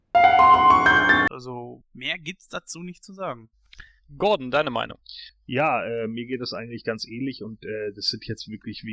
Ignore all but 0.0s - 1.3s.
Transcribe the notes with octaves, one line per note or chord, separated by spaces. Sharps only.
F5
F#5
C6
C6
C#6
G6
A6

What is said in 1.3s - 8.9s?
Also mehr gibt's dazu nicht zu sagen. Gordon, deine Meinung? Ja, äh, mir geht es eigentlich ganz ähnlich und äh, das sind jetzt wirklich, wie